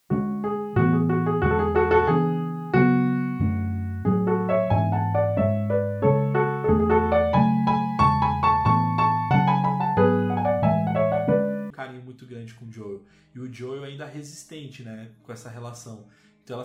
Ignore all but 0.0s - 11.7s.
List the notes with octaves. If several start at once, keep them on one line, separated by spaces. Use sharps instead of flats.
D3 G#3 C#4 F#4
G#4
A2 E3 B3 F#4
G#4
F#4
G#4
E2 D3 G#3 F#4
A4
G#4
F#4 A4
F#4 A4
C#3 E3 B3 D4 G#4
C#3 F#3 B3 F#4
F#2 D3 A3 C#4
A2 F#3 C#4 G#4
F#4 A4
C#5 E5
G#2 E3 B3 D4 E5 G#5
F#5 A5
D5 F#5
G#2 G#3 C#4 C#5 E5
B4 D5
C#3 G#3 C#4 A4 C#5
F#4 A4
A4
E2 D3 A3 G#4
G#4
F#4 A4
D5 F#5
C#3 F#3 A3 G#5 B5
G#5 B5
E2 C#3 G#3 A5 C#6
G#5 B5
A5 C#6
A2 E3 B3 D4 A5 C#6
A5 C#6
C#3 F#3 C#4 F#5 A5
G#5 B5
G#5 B5
F#5 A5
G#2 F#3 B3 G#4 B4
F#5
G#5
D5 F#5
A2 E3 G#3 E5 G#5
F#5
C#5 E5
D5 F#5
D3 G#3 C#4 B4 D5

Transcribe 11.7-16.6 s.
carinho muito grande com o Joel. E o Joel ainda é resistente, né? Com essa relação. Então ela